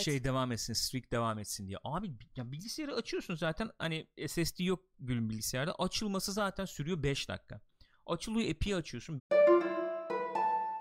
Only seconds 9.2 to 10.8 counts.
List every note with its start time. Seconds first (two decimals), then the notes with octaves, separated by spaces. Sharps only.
9.31 D5
9.47 F4
9.61 E4
10.10 B4
10.35 A5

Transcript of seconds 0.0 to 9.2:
şey devam etsin, streak devam etsin diye. Abi ya bilgisayarı açıyorsun zaten hani SSD yok gülüm bilgisayarda. Açılması zaten sürüyor 5 dakika. Açılıyor API açıyorsun